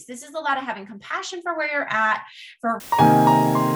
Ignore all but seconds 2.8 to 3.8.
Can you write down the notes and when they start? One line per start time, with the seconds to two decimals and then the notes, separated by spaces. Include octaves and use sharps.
2.92 A#5
2.99 C3 D#3 A#3 G#5
3.27 A#5
3.55 C6